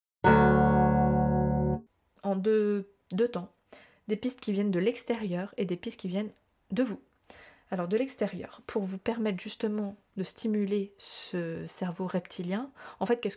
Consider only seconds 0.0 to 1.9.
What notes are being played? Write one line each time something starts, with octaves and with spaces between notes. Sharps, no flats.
D2 F#3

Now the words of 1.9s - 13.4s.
en deux, deux temps, des pistes qui viennent de l'extérieur et des pistes qui viennent de vous. Alors de l'extérieur, pour vous permettre justement de stimuler ce cerveau reptilien, en fait qu'est-ce